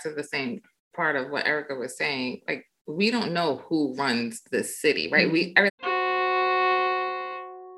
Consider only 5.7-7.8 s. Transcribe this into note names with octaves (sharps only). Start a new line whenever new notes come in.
F#4 C5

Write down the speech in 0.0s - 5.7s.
to the same part of what Erica was saying. Like, we don't know who runs the city, right? We I